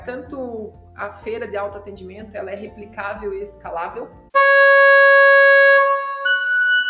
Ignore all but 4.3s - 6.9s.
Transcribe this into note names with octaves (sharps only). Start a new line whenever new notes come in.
C#5
F#6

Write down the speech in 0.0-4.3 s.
Tanto a feira de autoatendimento, ela é replicável e escalável.